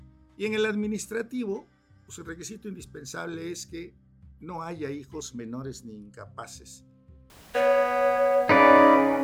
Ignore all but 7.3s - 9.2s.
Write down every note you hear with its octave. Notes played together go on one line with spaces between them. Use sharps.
B3 C#5
C#3 C#4 D#4 B4 D5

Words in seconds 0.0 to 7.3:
Y en el administrativo, pues el requisito indispensable es que no haya hijos menores ni incapaces.